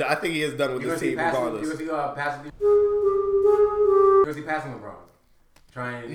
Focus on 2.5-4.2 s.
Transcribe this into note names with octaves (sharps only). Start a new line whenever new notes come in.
G#4
G4
G#4
G4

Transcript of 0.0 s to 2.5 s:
I think he is done with this team passing. regardless. You're gonna see uh, passing.